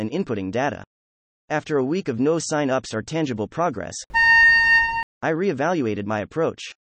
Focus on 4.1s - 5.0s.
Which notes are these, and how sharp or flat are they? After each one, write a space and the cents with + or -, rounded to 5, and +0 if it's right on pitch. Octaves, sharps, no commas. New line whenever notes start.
A#5 -25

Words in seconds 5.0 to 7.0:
I reevaluated my approach.